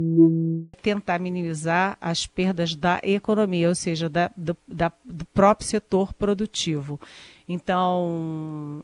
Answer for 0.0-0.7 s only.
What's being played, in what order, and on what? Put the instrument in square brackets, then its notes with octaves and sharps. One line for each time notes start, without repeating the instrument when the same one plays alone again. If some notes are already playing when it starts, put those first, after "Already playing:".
Already playing: [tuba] E3
[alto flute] E4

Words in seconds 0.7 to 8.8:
tentar minimizar as perdas da economia, ou seja, da, do, da, do próprio setor produtivo. Então,